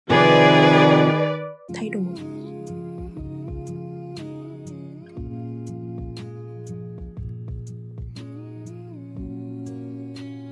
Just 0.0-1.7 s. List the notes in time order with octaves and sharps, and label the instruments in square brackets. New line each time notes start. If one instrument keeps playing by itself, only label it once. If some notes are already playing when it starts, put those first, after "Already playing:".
[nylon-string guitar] C3 F3 [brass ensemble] D#3 [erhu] G#4 [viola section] B4 D5